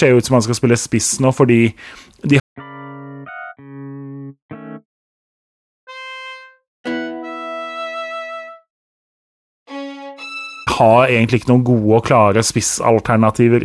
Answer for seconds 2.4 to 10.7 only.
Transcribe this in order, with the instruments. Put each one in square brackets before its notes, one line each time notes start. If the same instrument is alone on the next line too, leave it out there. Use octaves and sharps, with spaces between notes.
[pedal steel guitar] C#3 A#4 D5 B5
D#5 F5 F#5
C#3
D#3 A3 C#4
[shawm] C5
[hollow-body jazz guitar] B3 E4 [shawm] F#5
[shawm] E5
[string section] C#4
E6